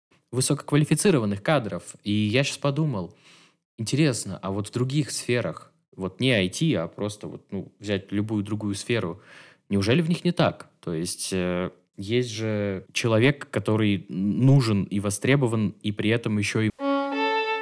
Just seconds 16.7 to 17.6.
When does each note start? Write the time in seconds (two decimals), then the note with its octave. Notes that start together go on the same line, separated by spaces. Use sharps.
16.81 C#4
17.15 A4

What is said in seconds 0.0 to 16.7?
высококвалифицированных кадров. И я сейчас подумал, интересно, а вот в других сферах вот не IT, а просто вот, ну, взять любую другую сферу, неужели в них не так? То есть э, есть же человек, который нужен и востребован, и при этом еще и